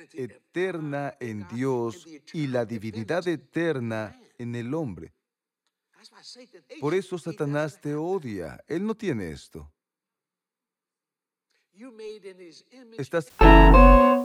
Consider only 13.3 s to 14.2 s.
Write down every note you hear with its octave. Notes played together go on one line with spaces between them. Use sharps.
F#1 C#3 E3 E4 A4 A#5
B3 C5 C#5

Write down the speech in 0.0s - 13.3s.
eterna en Dios y la divinidad eterna en el hombre. Por eso Satanás te odia. Él no tiene esto. Estás